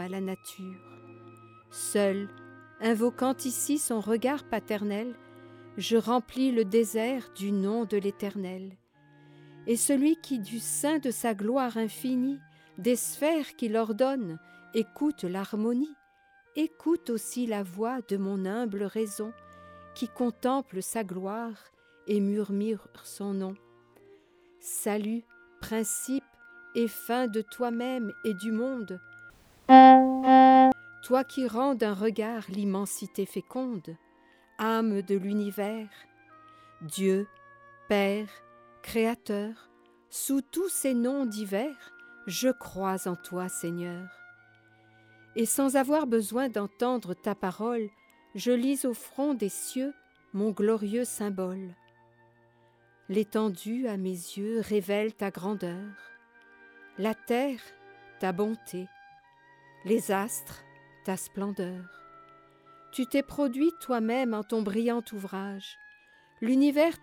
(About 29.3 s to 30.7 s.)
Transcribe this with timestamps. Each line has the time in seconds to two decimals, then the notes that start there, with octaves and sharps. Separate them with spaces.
29.69 C4
30.25 C4